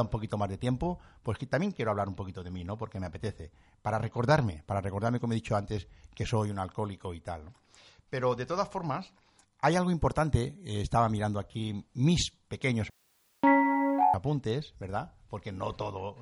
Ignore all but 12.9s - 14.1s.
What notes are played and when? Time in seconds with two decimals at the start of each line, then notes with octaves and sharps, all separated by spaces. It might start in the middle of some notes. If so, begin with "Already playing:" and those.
13.43 C#4 A#5 B6
13.98 F#5 G#5 A5